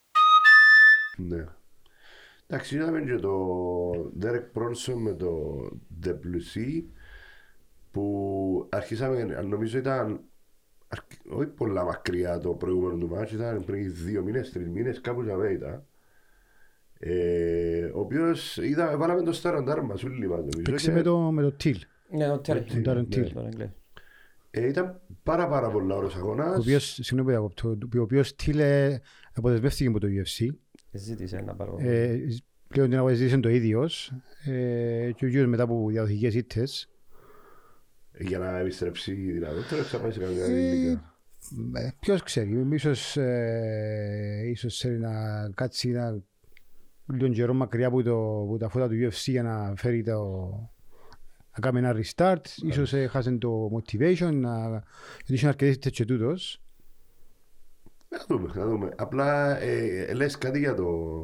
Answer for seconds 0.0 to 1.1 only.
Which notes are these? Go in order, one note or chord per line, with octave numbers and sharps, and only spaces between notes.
D#6
A6